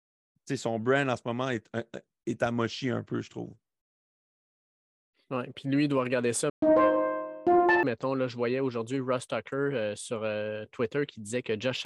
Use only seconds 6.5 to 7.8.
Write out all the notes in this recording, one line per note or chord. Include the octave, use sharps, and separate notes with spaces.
D#4
C5
F4
A5